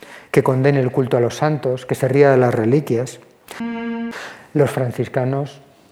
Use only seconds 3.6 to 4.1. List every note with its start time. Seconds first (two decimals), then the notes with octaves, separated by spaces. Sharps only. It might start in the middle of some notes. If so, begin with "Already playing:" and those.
Already playing: A#3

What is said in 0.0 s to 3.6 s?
que condene el culto a los santos, que se ría de las reliquias.